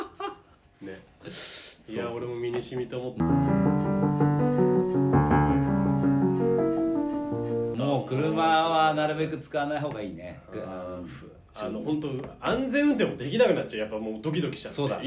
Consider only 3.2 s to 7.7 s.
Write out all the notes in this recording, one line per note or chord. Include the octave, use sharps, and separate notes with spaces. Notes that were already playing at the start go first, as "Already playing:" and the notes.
Already playing: E2
C#3
G3
D3
G3
D3
D3
B3
F#3
F#3
C#3
D2
D2
C#3
G3
C#3
C#3
F#3
A#3
E4
E4
D4
D4
A#2
A#3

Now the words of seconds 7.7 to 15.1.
もう車はなるべく使わない方がいいね。あの本当安全運転もできなくなっちゃう。やっぱもうドキドキしちゃってそうだね。